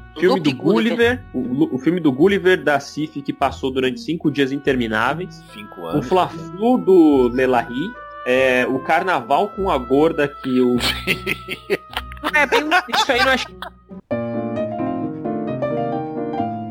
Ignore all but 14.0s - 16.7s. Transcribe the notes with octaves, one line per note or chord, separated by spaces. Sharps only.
A#2 D5
A3 D4 F4
A2 D#5
F5
F3 C4 D#4
F5
D#3
A3 D4 F4
C3 D#5
D5
D#3 A#3
F5
D#3 G5
A#3 D4 F4
G5
A2 F5